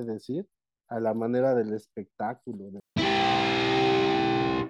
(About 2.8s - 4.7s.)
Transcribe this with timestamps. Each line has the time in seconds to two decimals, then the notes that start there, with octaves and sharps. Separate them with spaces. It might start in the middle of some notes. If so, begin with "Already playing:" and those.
2.97 E4 G4